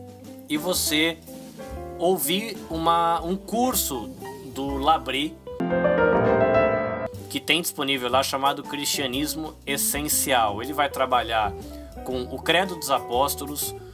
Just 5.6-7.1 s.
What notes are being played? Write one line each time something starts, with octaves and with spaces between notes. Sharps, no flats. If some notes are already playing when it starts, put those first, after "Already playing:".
Already playing: C3 F3 A3 C4 F5
C5
D5
A#4
A#1 A2 G3 A#4
C5
E5
E5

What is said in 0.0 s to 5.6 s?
e você ouvir uma, um curso do Labri